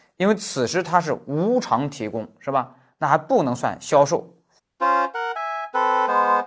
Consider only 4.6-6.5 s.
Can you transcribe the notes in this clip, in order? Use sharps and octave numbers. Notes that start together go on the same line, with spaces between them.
C#4 F4 C5
A#4 F#5
E5 G#5
C4 A4 B4
G#3 B3 C5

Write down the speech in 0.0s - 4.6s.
因为此时它是无偿提供，是吧？那还不能算销售，